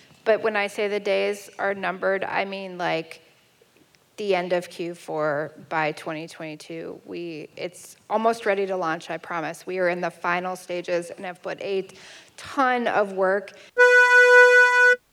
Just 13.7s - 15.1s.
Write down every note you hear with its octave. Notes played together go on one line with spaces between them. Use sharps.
B4